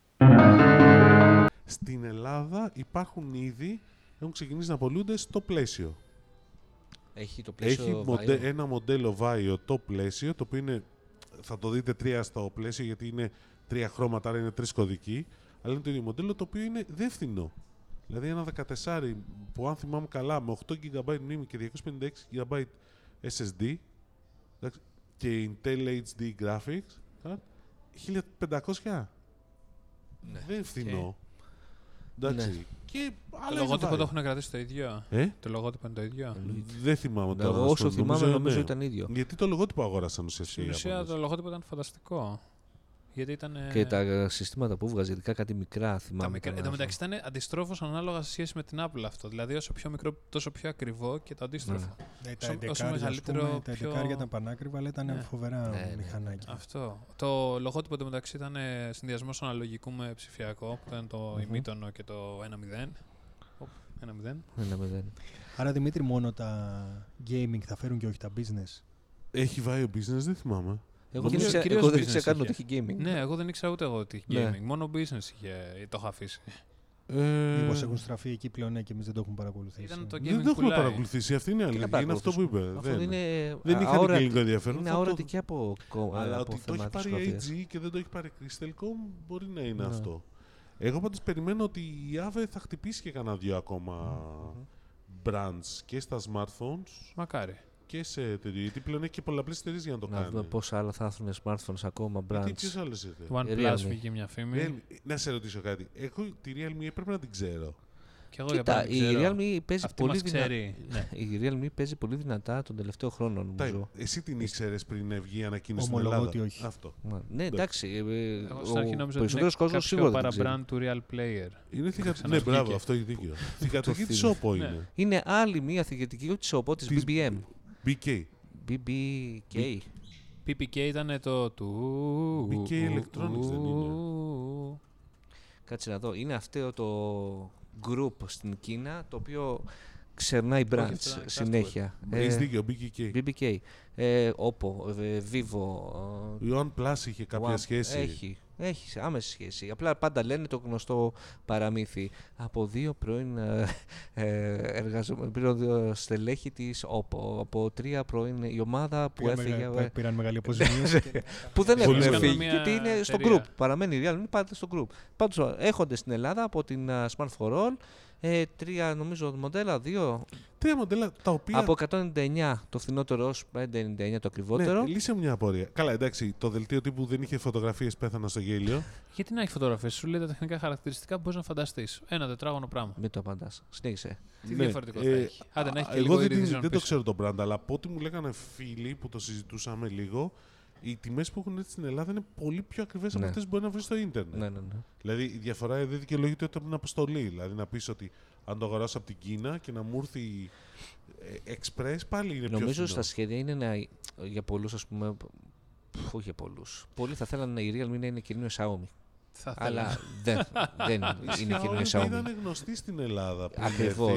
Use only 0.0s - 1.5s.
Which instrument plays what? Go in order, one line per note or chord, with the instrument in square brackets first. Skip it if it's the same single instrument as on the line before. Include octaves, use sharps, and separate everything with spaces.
[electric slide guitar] C3
A#2
[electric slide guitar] G#2 [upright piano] D#4
[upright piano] D3
[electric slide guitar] G#2 [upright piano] D3
[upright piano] G#3
D#4